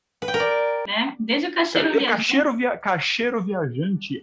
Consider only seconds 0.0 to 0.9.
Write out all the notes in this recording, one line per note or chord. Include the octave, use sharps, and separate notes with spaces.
B4
G5
A#4
D5